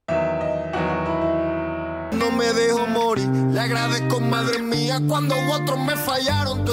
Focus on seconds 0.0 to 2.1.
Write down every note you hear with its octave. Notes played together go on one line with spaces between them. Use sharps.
E2 D#3 F#3 E5
D#5
E2 D#3 F#3 F#4
F#4
E4
E4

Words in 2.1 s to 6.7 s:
no me dejo morir. Le agradezco, madre mía, cuando otros me fallaron, tú